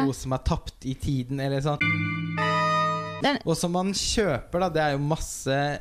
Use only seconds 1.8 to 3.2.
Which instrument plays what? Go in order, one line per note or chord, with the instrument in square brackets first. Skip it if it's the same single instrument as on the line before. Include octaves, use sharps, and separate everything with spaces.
[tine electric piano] G#2 E3 D4 [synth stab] D6 F#6 C7
[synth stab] A4 B5 [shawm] D#5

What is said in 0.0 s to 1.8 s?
noe som er tapt i tiden. Eller sånn.